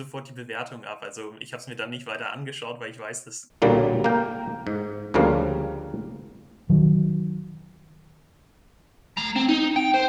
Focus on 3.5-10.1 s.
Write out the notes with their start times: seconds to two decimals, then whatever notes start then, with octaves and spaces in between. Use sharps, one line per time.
3.62 B1 A#2 D3 F#3 G3 A#3
4.04 A#3 A#4 G5
4.67 G#2
5.14 D2 C#3 F3 G3 A#3 F5
6.70 D#3 F#3
9.18 A3 A#5
9.36 C4
9.49 D#4
9.76 G5
9.94 C5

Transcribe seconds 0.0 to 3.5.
sofort die Bewertung ab. Also ich habe es mir dann nicht weiter angeschaut, weil ich weiß, das,